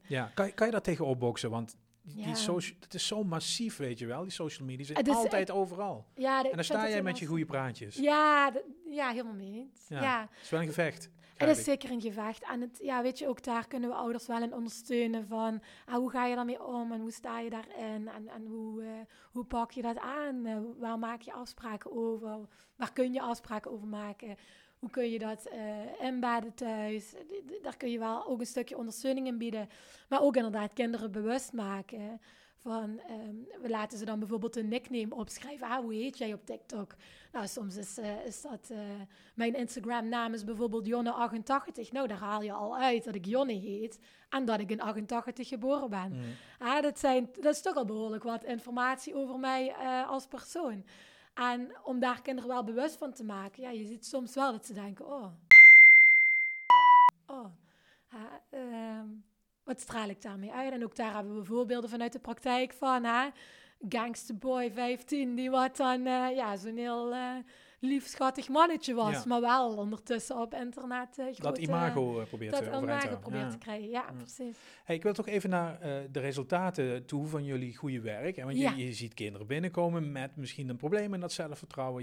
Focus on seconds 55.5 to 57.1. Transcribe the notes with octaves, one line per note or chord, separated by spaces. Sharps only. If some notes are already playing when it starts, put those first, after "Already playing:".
C7
B5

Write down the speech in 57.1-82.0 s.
oh, ehm, wat straal ik daarmee uit? En ook daar hebben we voorbeelden vanuit de praktijk van, hè, gangsterboy 15, die wat dan, eh, ja, zo'n heel eh, lief, schattig mannetje was, Ja. maar wel ondertussen op internet eh, Dat imago eh, probeert dat te te imago probeert Ja. te krijgen. Ja, precies. Hey, ik wil toch even naar eh, de resultaten toe van jullie goede werk. Hè? Want je, je ziet kinderen binnenkomen met misschien een probleem in dat zelfvertrouwen.